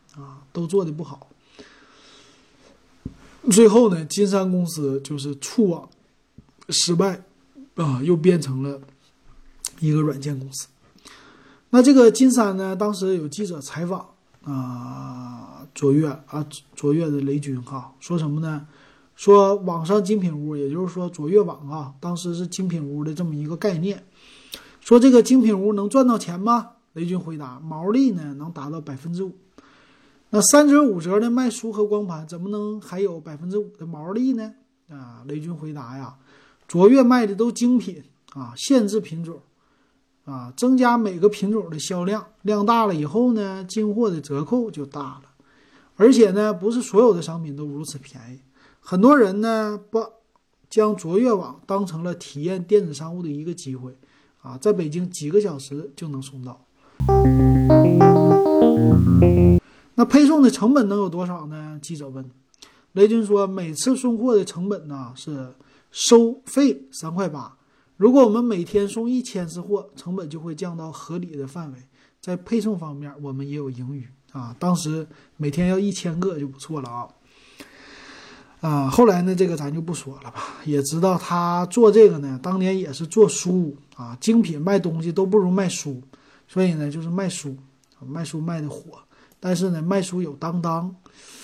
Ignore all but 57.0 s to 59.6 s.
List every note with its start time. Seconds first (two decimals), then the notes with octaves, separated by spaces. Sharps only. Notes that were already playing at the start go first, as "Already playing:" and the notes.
Already playing: C2
57.09 G4
57.25 C3
57.39 C3
57.55 C3
57.70 D#4
57.84 F3
58.01 G4
58.16 D#4
58.31 G4
58.46 D#4
58.62 A#3
58.77 A#2
58.91 F2
59.07 F2
59.22 F3
59.37 F3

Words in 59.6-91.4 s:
那配送的成本能有多少呢？记者问。雷军说，每次送货的成本呢是收费三块八。如果我们每天送一千次货，成本就会降到合理的范围。在配送方面，我们也有盈余啊。当时每天要一千个就不错了啊。啊，后来呢，这个咱就不说了吧。也知道他做这个呢，当年也是做书啊，精品卖东西都不如卖书，所以呢，就是卖书，卖书卖的火。但是呢，卖书有当当，